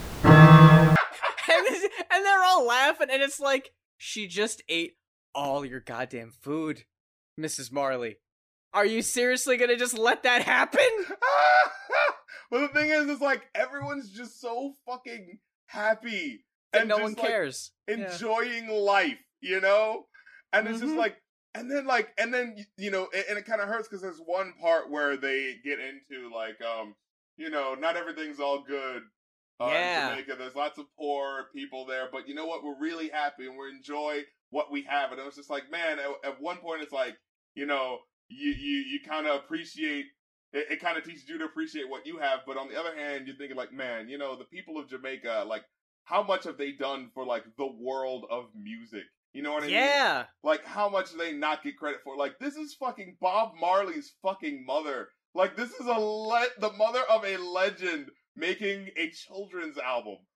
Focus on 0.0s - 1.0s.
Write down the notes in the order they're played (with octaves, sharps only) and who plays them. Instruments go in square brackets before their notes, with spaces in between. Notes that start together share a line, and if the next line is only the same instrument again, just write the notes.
[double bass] D#3 E3